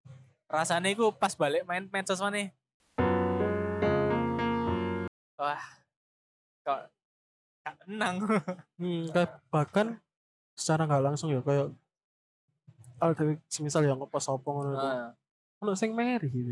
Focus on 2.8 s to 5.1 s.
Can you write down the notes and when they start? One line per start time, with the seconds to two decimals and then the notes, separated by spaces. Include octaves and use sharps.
2.98 F#2 F3 B3
3.40 G#3
3.82 F2 C#3 F3 G#3
4.10 A#3
4.39 A#3
4.66 F#2 F3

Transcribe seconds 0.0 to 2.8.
rasanya itu pas balik main medsos mana